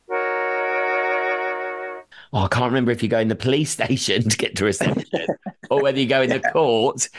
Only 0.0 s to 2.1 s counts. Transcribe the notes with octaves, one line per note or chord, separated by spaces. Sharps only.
D#4 F#4 A#4 C#5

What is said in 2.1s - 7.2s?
oh, I can't remember if you go in the police station to get to reception or whether you go in the court.